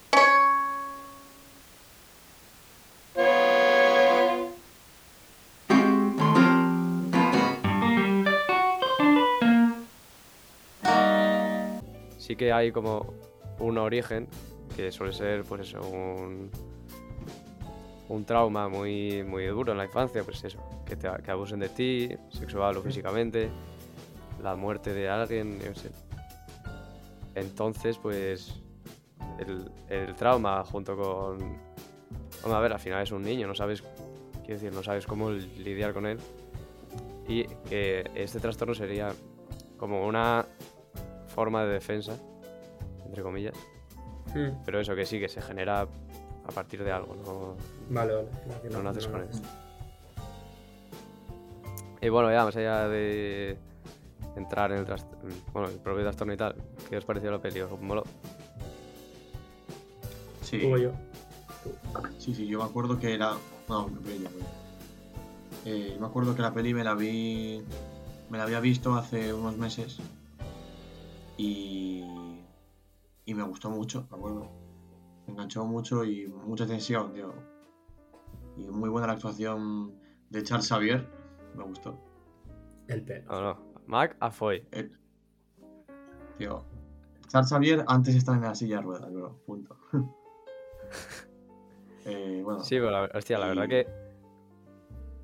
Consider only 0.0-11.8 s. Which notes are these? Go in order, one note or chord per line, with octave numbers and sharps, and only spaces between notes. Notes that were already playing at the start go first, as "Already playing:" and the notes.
C#4 C#5
B3 F4 C#5
G#3 C4 F#4 G4 F5 G5
D#2 A2 C6
F3 C4 F4 G4 A#4 C#5
F2 B2 A#3 B3 F4
G#2 C#3 A#3 B3 F#4
G2
A#3
G3
D5
F#4
C5
D4
B4
A#3
G3 A#3 D#4 F#4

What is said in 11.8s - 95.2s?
sí que hay como un origen que suele ser, pues eso, un, un trauma muy, muy duro en la infancia, pues eso, que, te, que abusen de ti, sexual o físicamente, la muerte de alguien, yo sé. Entonces, pues, el, el trauma junto con... Vamos a ver, al final es un niño, no sabes, quiero decir, no sabes cómo lidiar con él. Y que este trastorno sería como una forma de defensa, entre comillas. Mm, Pero eso que sí, que se genera a partir de algo, ¿no? Vale, vale. que No naces con no. él. Y bueno, ya más allá de entrar en el, bueno, el propio trastorno y tal, ¿qué os pareció la peli? ¿Os moló? Sí, Tú o yo. sí, sí, yo me acuerdo que era... No, me voy. Eh, me acuerdo que la peli me la vi... Me la había visto hace unos meses y... Y me gustó mucho, me acuerdo. Me enganchó mucho y mucha tensión, tío. Y muy buena la actuación de Charles Xavier, me gustó. El pelo. No, no. Mac Afoy. Eh, tío, Charles Xavier antes está en la silla de ruedas, bro, punto. eh, bueno, Sí, pero la, hostia, la verdad que